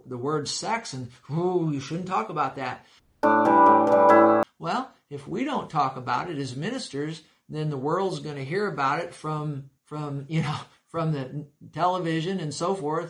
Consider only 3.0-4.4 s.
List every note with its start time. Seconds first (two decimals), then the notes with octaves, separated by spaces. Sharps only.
3.23 A2 D4
3.45 E3 G3
3.66 A2
3.87 E3 G3
4.09 A2 E4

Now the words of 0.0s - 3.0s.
the word sex and, ooh, you shouldn't talk about that.